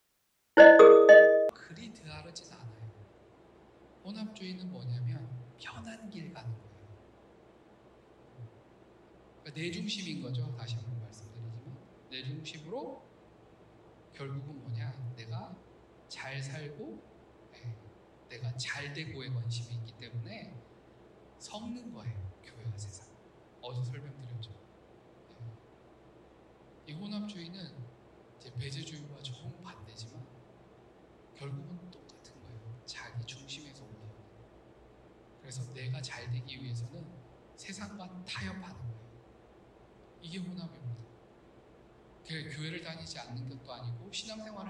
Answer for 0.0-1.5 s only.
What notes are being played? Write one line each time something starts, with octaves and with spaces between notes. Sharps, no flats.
E4 C5 D5 D#5
G#4 A#4 D#6
D#5